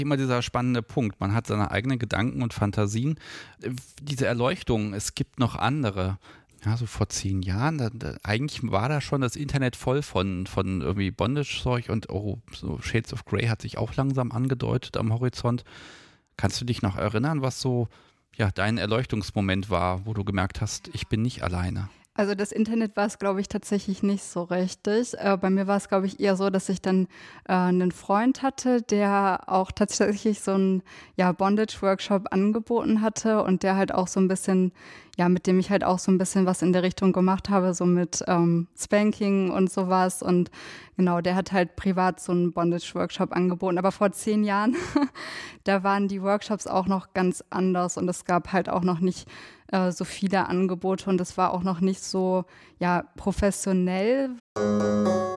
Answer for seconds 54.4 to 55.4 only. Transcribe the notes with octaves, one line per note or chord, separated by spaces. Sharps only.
G#2
G#2
F#3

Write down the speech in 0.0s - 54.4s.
immer dieser spannende Punkt. Man hat seine eigenen Gedanken und Fantasien. Diese Erleuchtung, es gibt noch andere. Ja, so vor zehn Jahren, da, da, eigentlich war da schon das Internet voll von, von irgendwie Bondage-Zeug und oh, so Shades of Grey hat sich auch langsam angedeutet am Horizont. Kannst du dich noch erinnern, was so ja, dein Erleuchtungsmoment war, wo du gemerkt hast, ich bin nicht alleine? Also das Internet war es, glaube ich, tatsächlich nicht so richtig. Äh, bei mir war es, glaube ich, eher so, dass ich dann äh, einen Freund hatte, der auch tatsächlich so einen ja, Bondage-Workshop angeboten hatte und der halt auch so ein bisschen, ja, mit dem ich halt auch so ein bisschen was in der Richtung gemacht habe, so mit ähm, Spanking und sowas. Und genau, der hat halt privat so einen Bondage-Workshop angeboten. Aber vor zehn Jahren, da waren die Workshops auch noch ganz anders und es gab halt auch noch nicht äh, so viele Angebote und das war auch noch nicht so ja professionell,